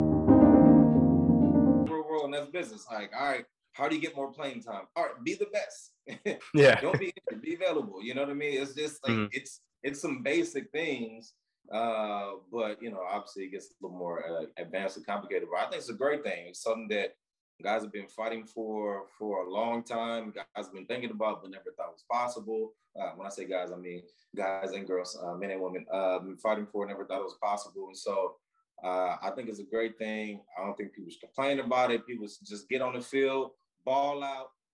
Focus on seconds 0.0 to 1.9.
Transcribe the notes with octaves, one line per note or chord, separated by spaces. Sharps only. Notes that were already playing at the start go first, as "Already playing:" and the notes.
Already playing: D#2 D#3 D#4
D#2
C2 C4 D#4
C2 A#3 D4
C4
D#3 A#3
D#3
F2
F2
D#3 A#3
A#3 D4
F2
A#3 D4
C4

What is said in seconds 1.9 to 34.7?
the real world and that's business. Like, all right, how do you get more playing time? All right, be the best. yeah. Don't be be available. You know what I mean? It's just like mm. it's it's some basic things uh, but you know, obviously it gets a little more uh, advanced and complicated. But I think it's a great thing. It's something that guys have been fighting for for a long time. Guys have been thinking about, but never thought was possible. Uh, when I say guys, I mean guys and girls, uh, men and women, uh, been fighting for, never thought it was possible. And so uh, I think it's a great thing. I don't think people should complain about it. People just get on the field, ball out,